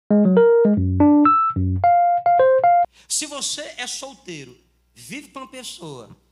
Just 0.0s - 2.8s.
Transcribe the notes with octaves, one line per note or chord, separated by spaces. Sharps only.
G#3
F#3
A#4
G#3
F#2
D4
E6
F#2
F5
F5
C5
F5